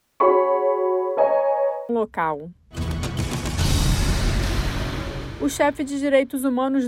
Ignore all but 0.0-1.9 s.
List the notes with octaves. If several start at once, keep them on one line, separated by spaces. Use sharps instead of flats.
F#4 G#4 C#5 B5 C#6
B4 C#5 D#5 G#5 A#5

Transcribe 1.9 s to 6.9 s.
local. O chefe de direitos humanos